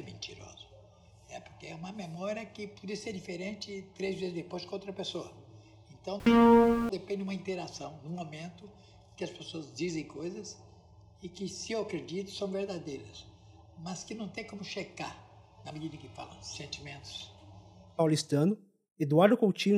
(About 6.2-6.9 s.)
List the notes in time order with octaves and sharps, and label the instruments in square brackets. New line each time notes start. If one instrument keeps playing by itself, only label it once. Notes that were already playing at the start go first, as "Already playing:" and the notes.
[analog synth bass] A#3